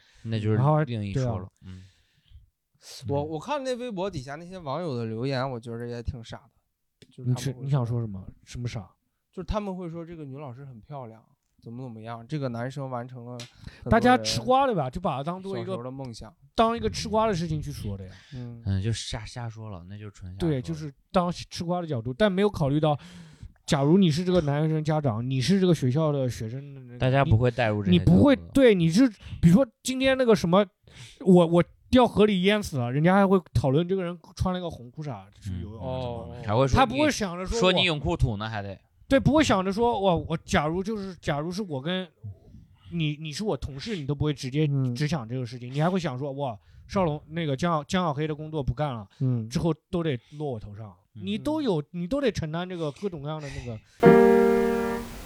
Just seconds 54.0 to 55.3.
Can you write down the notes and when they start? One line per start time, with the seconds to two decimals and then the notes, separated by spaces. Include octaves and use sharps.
54.03 G3 A#3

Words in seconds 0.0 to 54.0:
那就是另一说了。嗯，我我看那微博底下那些网友的留言，我觉得也挺傻的。就是你是你想说什么？什么傻？就是他们会说这个女老师很漂亮，怎么怎么样，这个男生完成了大家吃瓜的吧，就把它当做一个的梦想。当一个吃瓜的事情去说的呀。嗯嗯，就瞎瞎说了，那就纯瞎说。对，就是当吃瓜的角度，但没有考虑到假如你是这个男生家长，你是这个学校的学生，大家不会带入这些你不会对，你是比如说今天那个什么，我我掉河里淹死了，人家还会讨论这个人穿了一个红裤衩去游泳，哦还会说他不会想着说说你泳裤土呢，还得对，不会想着说我我假如就是假如是我跟你你是我同事，你都不会直接嗯。只想这个事情，你还会想说哇，少龙那个江小江小黑的工作不干了，嗯。之后都得落我头上，嗯。你都有你都得承担这个各种各样的那个